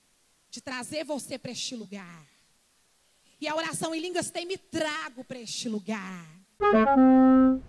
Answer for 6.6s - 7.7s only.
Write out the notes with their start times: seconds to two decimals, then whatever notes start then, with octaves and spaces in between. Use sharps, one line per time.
6.62 G#4
6.73 A3
6.84 C#4
6.96 C4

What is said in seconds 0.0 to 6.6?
de trazer você para este lugar. E a oração em línguas tem me trago para este lugar.